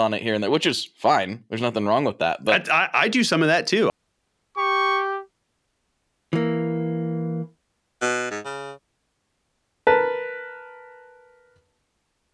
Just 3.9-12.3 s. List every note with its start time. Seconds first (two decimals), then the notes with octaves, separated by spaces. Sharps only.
4.58 G4 C#6
6.33 E3 A#3
8.02 B2
8.31 G#2
8.45 C#3
9.87 A#4 B4 A5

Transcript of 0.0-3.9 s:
on it here and there, which is fine. There's nothing wrong with that. But I, I, I do some of that too.